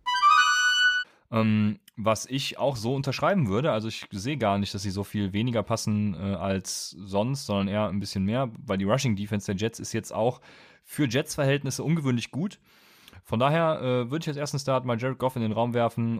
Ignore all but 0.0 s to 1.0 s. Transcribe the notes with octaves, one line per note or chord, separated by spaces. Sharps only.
B5
G6
D6
D#6
F#6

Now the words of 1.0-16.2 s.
Ähm, was ich auch so unterschreiben würde. Also ich sehe gar nicht, dass sie so viel weniger passen äh, als sonst, sondern eher ein bisschen mehr, weil die Rushing-Defense der Jets ist jetzt auch für Jets-Verhältnisse ungewöhnlich gut. Von daher äh, würde ich als ersten Start mal Jared Goff in den Raum werfen